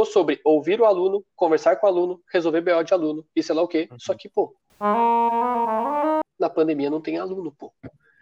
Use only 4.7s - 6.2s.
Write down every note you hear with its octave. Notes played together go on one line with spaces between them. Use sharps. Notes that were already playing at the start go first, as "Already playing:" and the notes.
G#3
A#3
A#3
B3
A#3
A3
A#3
C#4
D4
D#4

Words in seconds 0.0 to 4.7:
sobre ouvir o aluno, conversar com o aluno, resolver BO de aluno e sei lá o quê. Uhum. Só que, pô,